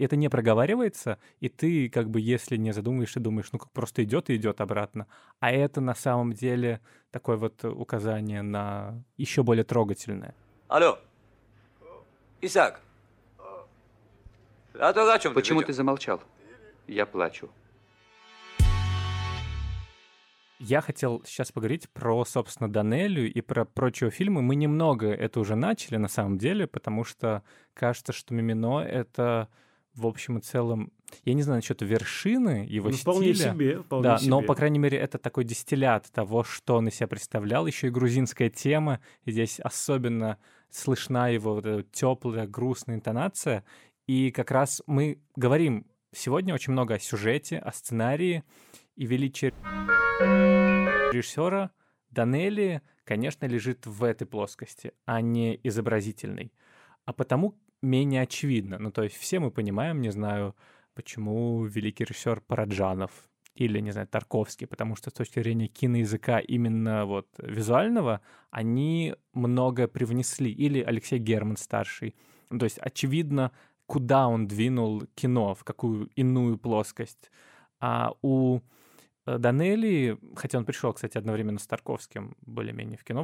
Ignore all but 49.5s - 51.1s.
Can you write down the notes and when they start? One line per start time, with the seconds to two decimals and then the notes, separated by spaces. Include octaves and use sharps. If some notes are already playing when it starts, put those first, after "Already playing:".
49.64 G3 D#4
49.89 A#4 C#5 F6
50.20 G3 F#4 C5
50.68 D#7
50.87 G#4 C#5 D5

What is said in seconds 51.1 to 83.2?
режиссера— Данелли, конечно, лежит в этой плоскости, а не изобразительной. А потому менее очевидно. Ну, то есть все мы понимаем, не знаю, почему великий режиссер Параджанов или, не знаю, Тарковский, потому что с точки зрения киноязыка именно вот визуального они много привнесли. Или Алексей Герман старший. Ну, то есть очевидно, куда он двинул кино, в какую иную плоскость. А у Э, Данелли, хотя он пришел, кстати, одновременно с Тарковским более-менее в кино,